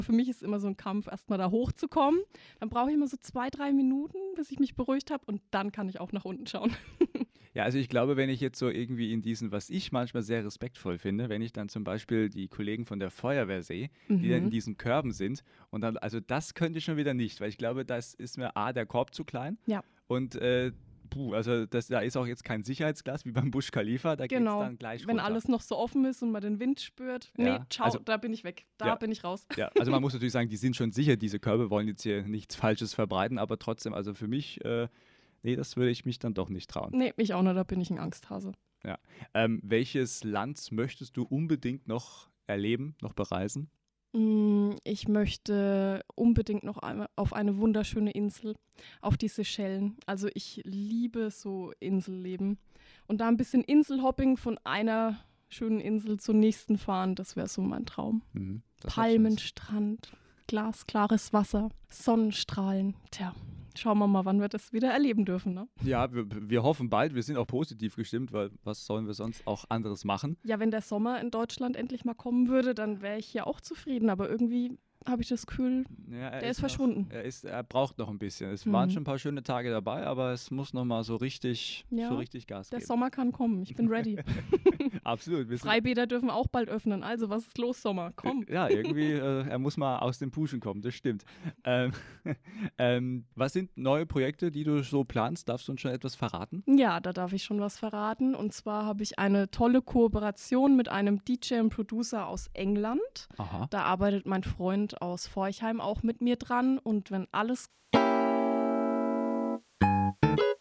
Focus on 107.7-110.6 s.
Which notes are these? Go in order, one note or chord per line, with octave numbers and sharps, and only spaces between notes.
A#3 C#4 E4 G4
G2 G#5
D2 D#3 A4
G#4 A4 B4 C#5